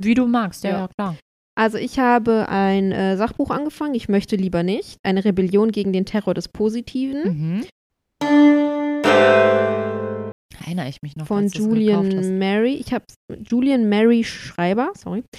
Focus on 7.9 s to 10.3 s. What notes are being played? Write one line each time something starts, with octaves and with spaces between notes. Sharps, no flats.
D4
G#2 A3 G4 B4 C5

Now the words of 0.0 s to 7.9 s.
Wie du magst, ja, ja klar. Also ich habe ein äh, Sachbuch angefangen, ich möchte lieber nicht. Eine Rebellion gegen den Terror des Positiven. Mhm.